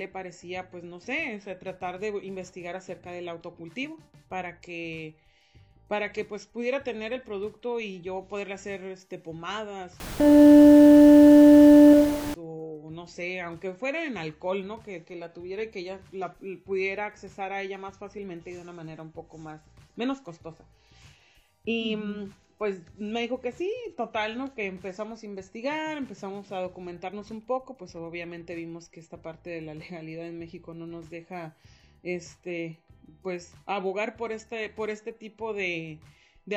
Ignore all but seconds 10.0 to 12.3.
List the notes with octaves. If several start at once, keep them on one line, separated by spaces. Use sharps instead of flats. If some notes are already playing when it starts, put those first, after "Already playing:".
D4 D5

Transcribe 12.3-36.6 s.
o no sé, aunque fuera en alcohol, ¿no? Que, la tuviera y que ella la pudiera accesar a ella más fácilmente y de una manera un poco más menos costosa. Y pues me dijo que sí, total, ¿no? Que empezamos a investigar, empezamos a documentarnos un poco, pues obviamente vimos que esta parte de la legalidad en México no nos deja, este, pues abogar por este, por este tipo de, de